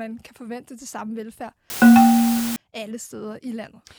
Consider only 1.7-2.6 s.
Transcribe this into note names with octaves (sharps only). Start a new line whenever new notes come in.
A#3
G5